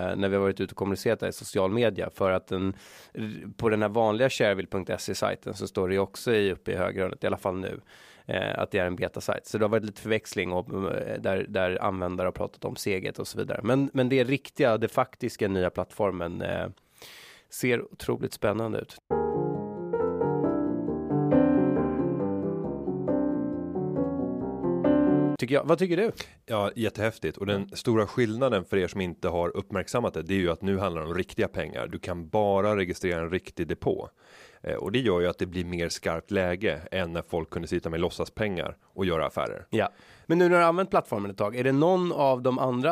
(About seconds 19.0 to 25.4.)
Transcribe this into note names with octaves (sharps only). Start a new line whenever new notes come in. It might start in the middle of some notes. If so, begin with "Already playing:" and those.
D#2 G#4 A#4
D3 F3
G#2
F3
A#4
F2 A4 B4
D3 F#3 G#4 A#4
C2 D4 E4
A#2 F3
D#2
D3 G3
E2 C4 D4
C#3 F#3
D#2
C#3 F3
G2
E3 G3
C#2
C#3 F#3
C2 C4 D4
A#2 F3
F2
D3 F#3
E2 C#4
B2 F#3
C2
C3 F3
D2 C4 D4
D3 F#3